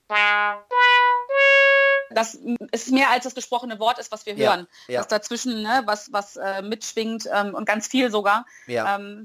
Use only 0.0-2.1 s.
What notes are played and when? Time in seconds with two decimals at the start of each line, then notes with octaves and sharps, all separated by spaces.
0.11 G#3
0.72 B4
1.30 C#5